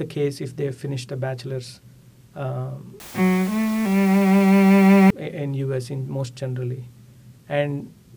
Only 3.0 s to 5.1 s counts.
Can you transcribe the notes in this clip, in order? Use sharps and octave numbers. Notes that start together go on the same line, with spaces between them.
F#3
A3
G3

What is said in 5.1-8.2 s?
in US in most generally. And